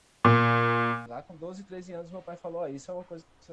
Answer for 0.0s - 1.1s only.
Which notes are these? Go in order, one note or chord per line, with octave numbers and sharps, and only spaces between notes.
A#2